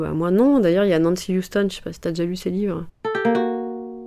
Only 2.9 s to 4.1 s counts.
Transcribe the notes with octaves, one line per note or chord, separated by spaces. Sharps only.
A4
G4
A#3
F#4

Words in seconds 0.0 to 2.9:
Bah, moi non. D'ailleurs il y a Nancy Houston je sais pas si t'as déjà lu ses livres